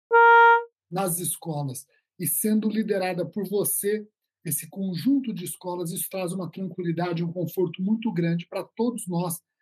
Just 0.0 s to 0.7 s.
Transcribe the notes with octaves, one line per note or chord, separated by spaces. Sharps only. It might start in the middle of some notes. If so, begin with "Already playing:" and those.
A#4